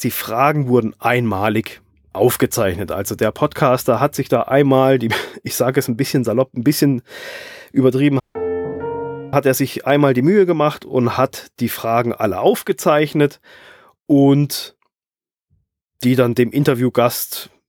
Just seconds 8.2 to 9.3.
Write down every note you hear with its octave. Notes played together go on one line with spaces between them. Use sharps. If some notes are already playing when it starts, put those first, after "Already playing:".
F2 A4
F#1
A#4
C#3